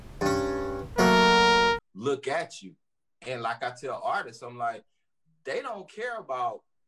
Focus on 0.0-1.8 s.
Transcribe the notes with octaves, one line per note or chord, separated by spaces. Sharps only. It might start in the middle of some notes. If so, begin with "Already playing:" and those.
G2 C#4
F#3 A3 A#3 A#4